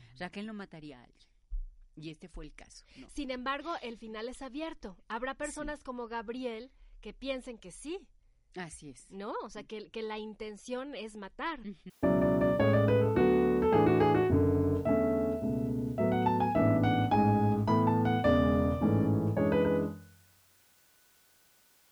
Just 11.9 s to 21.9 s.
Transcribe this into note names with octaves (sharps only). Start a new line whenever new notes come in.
C#2 B2 F#3 C#4 E4 D5
D5
D5
A1 A2 G#3 C#5
D5
B4
A4
D2 D3 F#3 B3 D4 F#4
A4
A2 E3 A3 D4 G#4
F#4
G#4
F#4
F#1 F#2 D3
E2 D3 A3 C#4 E5
C#2 B2 A3
A2 F#3 B3 E5
F#5
A5
G#5
A1 G#2 E3 B3 D4 E5
F#5
A1 G#2 G#3 G#5
A2 E3 B3 E4 B5
A5
F#5
E1 E2 C#3 G#3 D5
A1 G#2 E3 A3 C#4
F#2 E3 G#3 D4 C#5
B4
B4